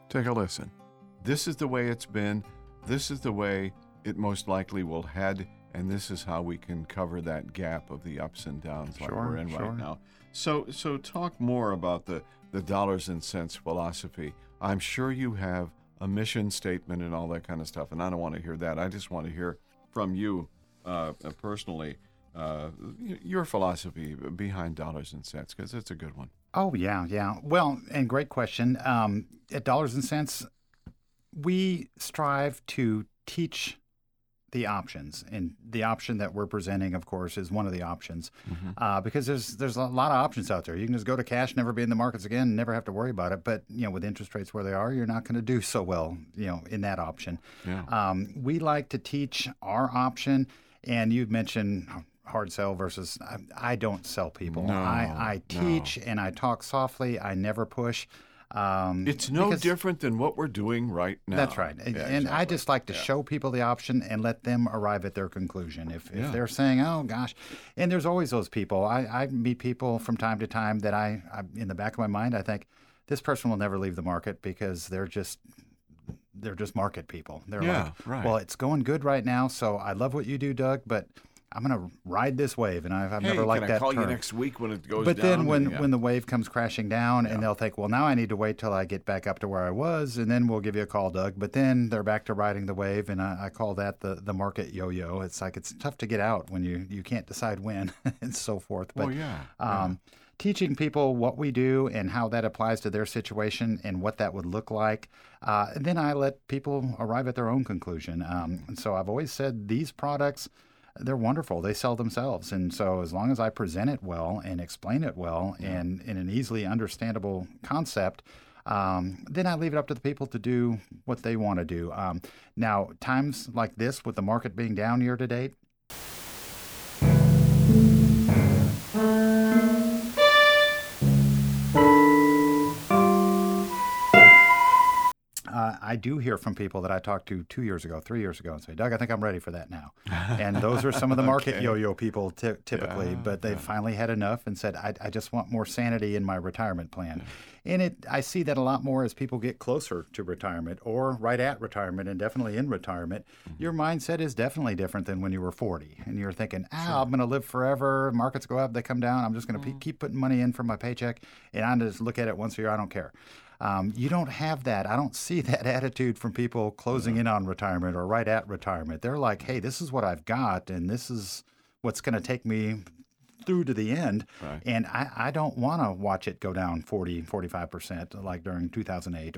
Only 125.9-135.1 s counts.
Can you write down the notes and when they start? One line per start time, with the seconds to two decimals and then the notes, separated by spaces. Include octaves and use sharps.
127.02 C#2 A2 E3
127.69 A3
128.28 G#1 F#2 C#3
128.93 A3
129.52 A#3
130.20 D5
131.02 C#2
131.74 D#3 D4 A4 B5 B6
132.90 G3 F4 D6
133.70 B5
134.14 F5 B5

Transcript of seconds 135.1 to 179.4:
uh, I do hear from people that I talked to two years ago, three years ago, and say, Doug, I think I'm ready for that now. And those are some of the market Okay. yo yo people ty- typically, Yeah, but they've finally had enough and said, I, I just want more sanity in my retirement plan. And it, I see that a lot more as people get closer to retirement or right at retirement and definitely in retirement. Mm-hmm. Your mindset is definitely different than when you were 40 and you're thinking, ah, I'm going to live forever. Markets go up, they come down. I'm just going to Mm-hmm. keep putting money in for my paycheck and I just look at it once a year. I don't care. Um, you don't have that. I don't see that attitude from people closing in on retirement or right at retirement. They're like, hey, this is what I've got, and this is what's going to take me through to the end. Right. And I, I don't want to watch it go down 40, 45% like during 2008